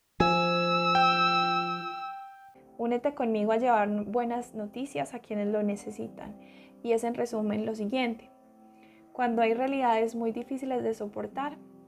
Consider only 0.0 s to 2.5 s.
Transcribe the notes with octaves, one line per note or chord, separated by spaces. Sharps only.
F3 G#5 E6
G5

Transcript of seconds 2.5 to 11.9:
Únete conmigo a llevar buenas noticias a quienes lo necesitan. Y es en resumen lo siguiente. Cuando hay realidades muy difíciles de soportar,